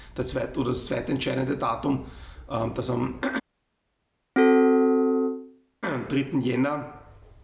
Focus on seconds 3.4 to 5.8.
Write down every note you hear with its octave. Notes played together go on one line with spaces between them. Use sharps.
C4 F#4 A4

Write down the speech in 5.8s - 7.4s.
3. Jänner